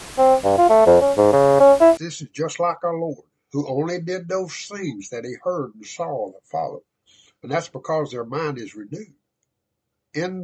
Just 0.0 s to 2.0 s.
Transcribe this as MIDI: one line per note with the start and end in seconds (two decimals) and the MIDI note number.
0.18 0.35 60
0.44 0.54 43
0.58 0.66 65
0.70 0.85 57
0.86 0.98 41
1.01 1.12 61
1.17 1.30 44
1.32 1.58 49
1.60 1.73 61
1.81 1.91 64